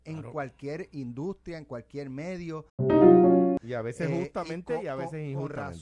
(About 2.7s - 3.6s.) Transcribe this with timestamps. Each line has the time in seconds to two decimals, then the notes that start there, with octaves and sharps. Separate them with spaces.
2.79 C3
2.90 D#4
3.01 F#3 F4
3.23 C#4